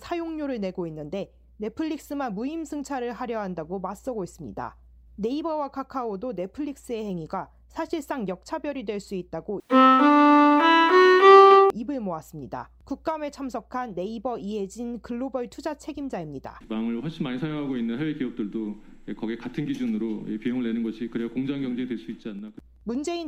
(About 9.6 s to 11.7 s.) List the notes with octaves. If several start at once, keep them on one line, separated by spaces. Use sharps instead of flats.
C4
D4
E4
F#4
G4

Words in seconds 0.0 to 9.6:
사용료를 내고 있는데 넷플릭스만 무임승차를 하려 한다고 맞서고 있습니다. 네이버와 카카오도 넷플릭스의 행위가 사실상 역차별이 될수 있다고